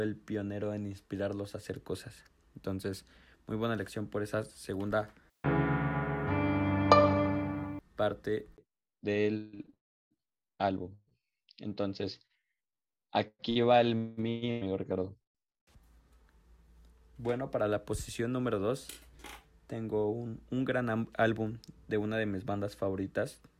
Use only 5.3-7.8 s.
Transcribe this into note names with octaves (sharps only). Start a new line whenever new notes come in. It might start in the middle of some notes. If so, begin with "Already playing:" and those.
D2 C#3 E3
G2 D4
D5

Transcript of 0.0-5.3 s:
el pionero en inspirarlos a hacer cosas. Entonces, muy buena lección por esa segunda